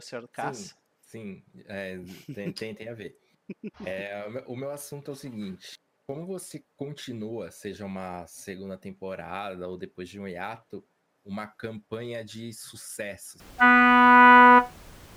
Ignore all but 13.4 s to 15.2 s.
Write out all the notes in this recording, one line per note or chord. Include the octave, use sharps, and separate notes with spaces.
B3 B4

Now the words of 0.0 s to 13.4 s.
senhor Cass. Sim, é, tem, tem, tem a ver. É, o meu- o meu assunto é o seguinte: como você continua, seja uma segunda temporada ou depois de um hiato, uma campanha de sucesso,